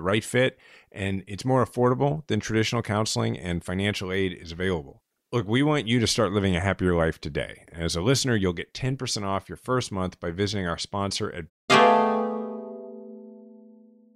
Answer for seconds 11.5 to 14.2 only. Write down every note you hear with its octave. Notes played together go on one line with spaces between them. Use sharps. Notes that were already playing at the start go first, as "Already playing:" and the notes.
A3 B3 G4 G#4 D#5 F5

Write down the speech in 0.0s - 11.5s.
right fit and it's more affordable than traditional counseling and financial aid is available. Look, we want you to start living a happier life today. As a listener, you'll get 10% off your first month by visiting our sponsor at